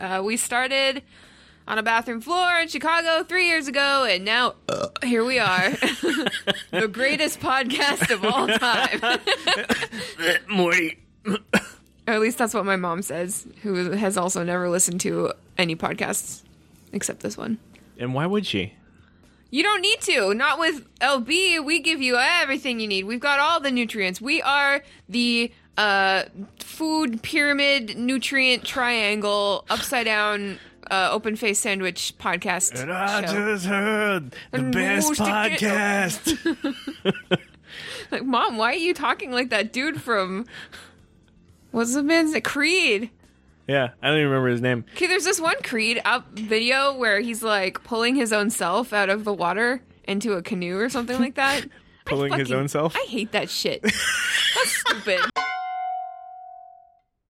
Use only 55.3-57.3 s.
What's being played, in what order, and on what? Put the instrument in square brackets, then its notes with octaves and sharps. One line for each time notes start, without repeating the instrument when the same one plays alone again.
[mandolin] F5 F#5 C6